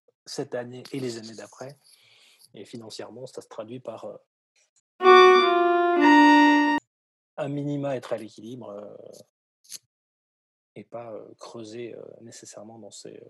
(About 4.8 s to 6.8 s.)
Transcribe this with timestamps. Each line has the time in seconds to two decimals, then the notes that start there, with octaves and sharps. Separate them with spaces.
5.02 F#4 D6
5.41 F4
5.99 D4 A#5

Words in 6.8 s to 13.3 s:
un minima être à l'équilibre et pas creuser nécessairement dans ces.